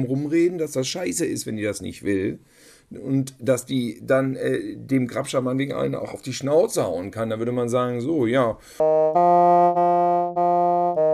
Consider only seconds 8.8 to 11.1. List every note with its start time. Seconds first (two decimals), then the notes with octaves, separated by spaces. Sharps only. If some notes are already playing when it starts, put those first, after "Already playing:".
Already playing: D#3
9.15 F3
9.76 F3
10.36 F3
10.96 D#3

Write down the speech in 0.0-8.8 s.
rumreden, dass das scheiße ist, wenn die das nicht will und dass die dann äh, dem Grabscher wegen einen auch auf die Schnauze hauen kann, da würde man sagen, so, ja,